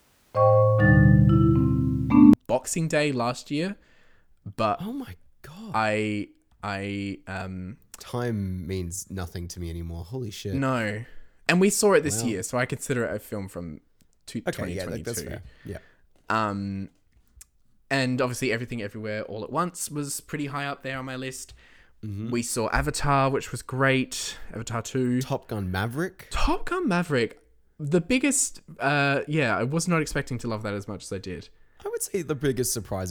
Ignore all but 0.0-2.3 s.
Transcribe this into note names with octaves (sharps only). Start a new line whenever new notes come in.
A2 C5 D#5 G5 C#6
D2 B2 D3 G3 D#4 A6
E4
C4
A3 B3 C#4 D4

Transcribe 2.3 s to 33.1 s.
Boxing Day last year, but Oh my god! I I um time means nothing to me anymore. Holy shit. No. And we saw it this Wow. year, so I consider it a film from two, okay, yeah, 2022. like, that's fair. Yeah. Um, and obviously, Everything Everywhere All at Once was pretty high up there on my list. Mm-hmm. We saw Avatar, which was great. Avatar 2. Top Gun Maverick. Top Gun Maverick. The biggest, uh, yeah, I was not expecting to love that as much as I did. I would say the biggest surprise